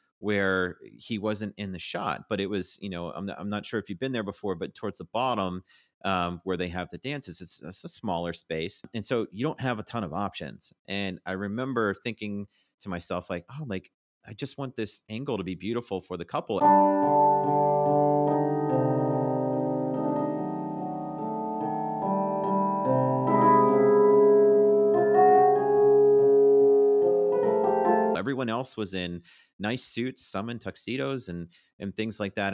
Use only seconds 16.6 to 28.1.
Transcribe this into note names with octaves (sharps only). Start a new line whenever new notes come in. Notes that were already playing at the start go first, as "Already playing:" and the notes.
G3 D4
D3
D3
D3
D#3 D#4
C3
D#3
D#3
A3 D#4
D4
D#4
F#3
F#3
A3
D#3
G3
G3
C3
G#3 E4
D#4
E4
C#3
C#3
G#3
C#3 F4
F#4
F#4
C#3 G4
G#4
C#3
C#3
C#3
F3
B4
A3 A#4
G4
A3 F4